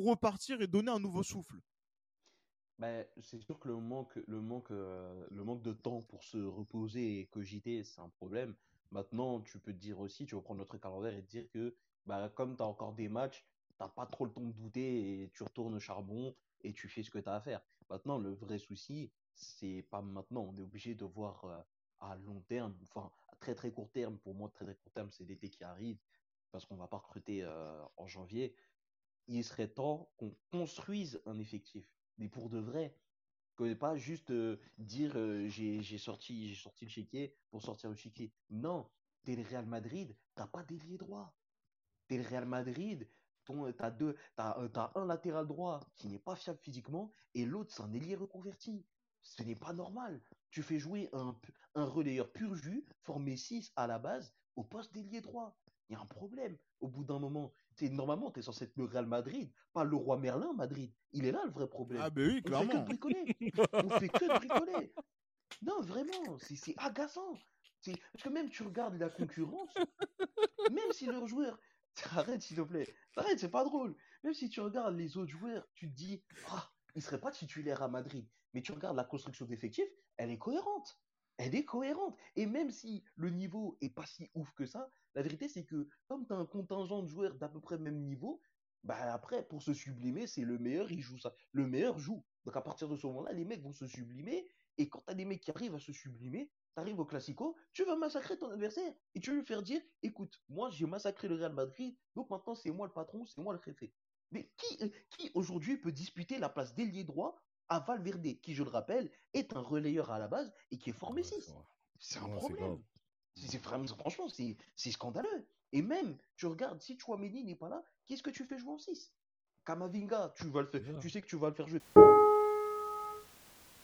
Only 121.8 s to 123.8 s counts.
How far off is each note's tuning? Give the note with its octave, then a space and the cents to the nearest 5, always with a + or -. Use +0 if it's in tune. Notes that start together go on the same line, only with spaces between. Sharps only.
G#4 +20